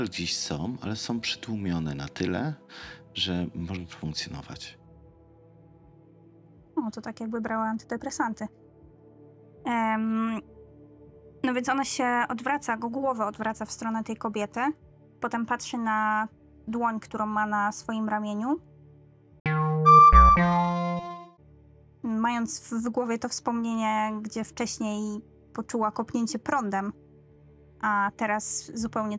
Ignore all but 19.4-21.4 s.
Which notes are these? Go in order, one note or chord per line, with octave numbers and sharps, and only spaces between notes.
D#3
D6
B1 D6
F3 F4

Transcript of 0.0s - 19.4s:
gdzieś są, ale są przytłumione na tyle, że możesz funkcjonować. No, to tak jakby brała antydepresanty. No więc ona się odwraca, go głowę odwraca w stronę tej kobiety. Potem patrzy na dłoń, którą ma na swoim ramieniu.